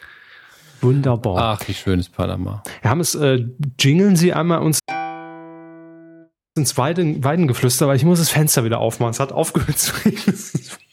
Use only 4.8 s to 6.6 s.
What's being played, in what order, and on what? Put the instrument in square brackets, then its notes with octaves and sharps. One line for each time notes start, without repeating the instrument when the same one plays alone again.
[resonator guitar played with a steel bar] E3 G5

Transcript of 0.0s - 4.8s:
Wunderbar. Ach, wie schön ist Panama. Wir haben es, äh, jingeln Sie einmal uns